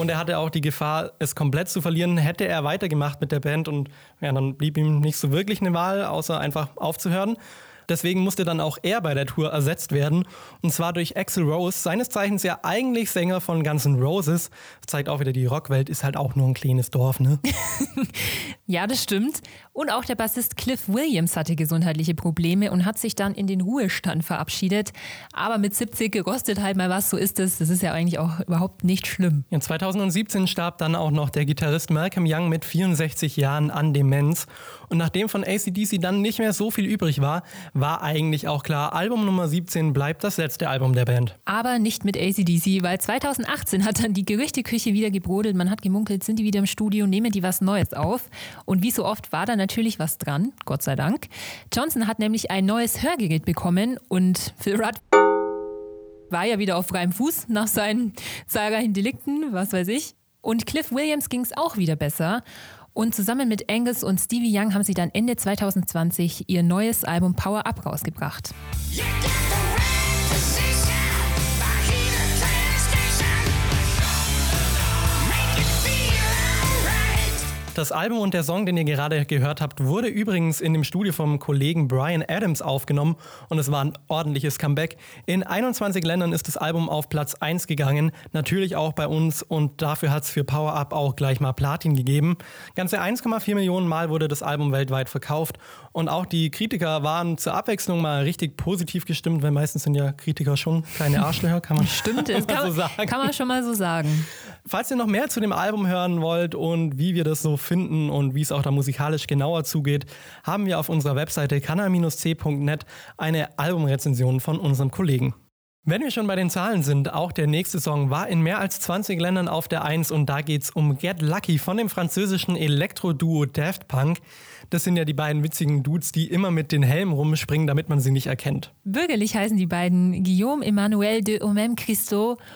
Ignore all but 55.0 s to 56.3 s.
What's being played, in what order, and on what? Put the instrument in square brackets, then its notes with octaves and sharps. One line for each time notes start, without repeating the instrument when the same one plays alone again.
[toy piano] E4 G#4 C5 G5 D#6